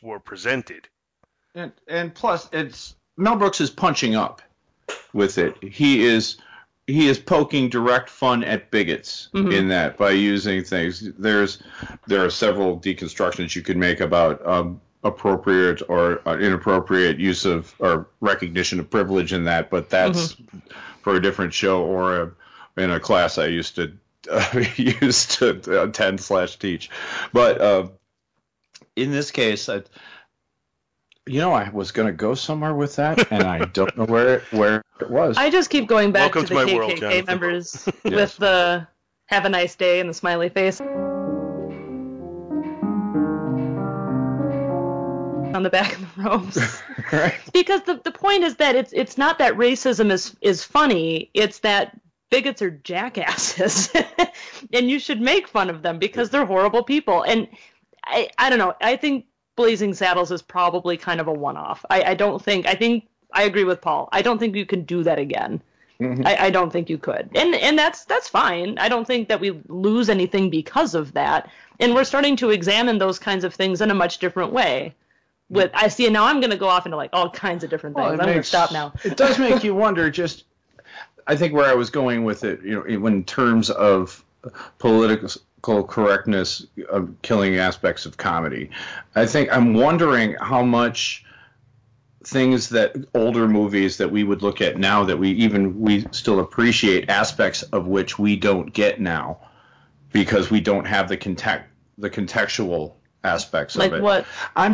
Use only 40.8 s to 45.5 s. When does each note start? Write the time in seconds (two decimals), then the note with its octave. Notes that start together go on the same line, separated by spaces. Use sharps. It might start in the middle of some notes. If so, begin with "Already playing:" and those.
Already playing: C#4
40.95 G3
41.27 D#3
41.58 G4
41.88 C4
42.20 F3
42.51 D#4
42.82 G#3
43.14 D#3
43.45 C3
43.77 G3
44.07 C3
44.38 C#4
44.69 F3
45.01 C3
45.32 C#3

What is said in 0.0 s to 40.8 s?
were presented. And and plus, it's Mel Brooks is punching up with it. He is he is poking direct fun at bigots in that by using things. There's there are several deconstructions you could make about um, appropriate or uh, inappropriate use of or recognition of privilege in that, but that's for a different show or a, in a class I used to uh, used to attend slash teach. But uh, in this case, I, you know, I was going to go somewhere with that, and I don't know where it, where it was. I just keep going back Welcome to to my world, KKK Jonathan. members with the "Have a nice day" and the smiley face